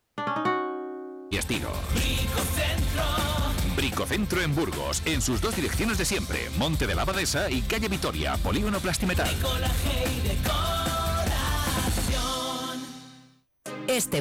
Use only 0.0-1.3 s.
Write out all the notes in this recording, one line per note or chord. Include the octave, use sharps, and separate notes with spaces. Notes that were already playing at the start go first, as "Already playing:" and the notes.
D4
C#4
D#4
F#4